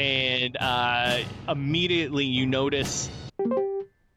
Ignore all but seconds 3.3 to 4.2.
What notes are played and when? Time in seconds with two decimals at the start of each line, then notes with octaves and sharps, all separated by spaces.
3.39 G4
3.45 A#3
3.51 C5
3.57 G4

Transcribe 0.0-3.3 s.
and uh, immediately you notice